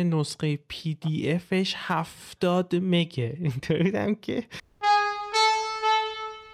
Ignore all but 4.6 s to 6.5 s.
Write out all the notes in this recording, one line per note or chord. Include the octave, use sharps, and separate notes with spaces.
G#4
A4
A4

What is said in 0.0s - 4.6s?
نسخه PDF ش هفتاد مگه. اینطوری دیدم که